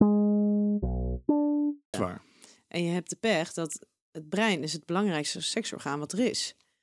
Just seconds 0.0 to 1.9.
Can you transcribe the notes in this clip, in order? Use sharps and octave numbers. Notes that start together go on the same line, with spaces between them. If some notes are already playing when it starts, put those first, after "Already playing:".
G#3
B1
D4